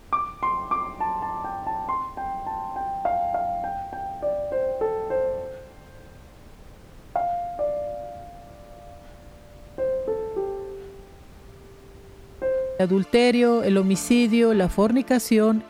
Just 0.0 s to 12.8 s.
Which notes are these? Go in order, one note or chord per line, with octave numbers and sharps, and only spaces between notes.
D6
C6
D6
A5
A5
G5
A5
C6
G5
A5
G5
F5
F5
G5
G5
D5
C5
A4
C5
F5
D5
C5
A4
G4
C5